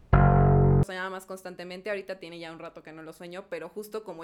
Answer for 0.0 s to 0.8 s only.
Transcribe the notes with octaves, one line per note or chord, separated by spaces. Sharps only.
F#1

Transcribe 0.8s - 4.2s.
soñaba más constantemente, ahorita tiene ya un rato que no lo sueño, pero justo como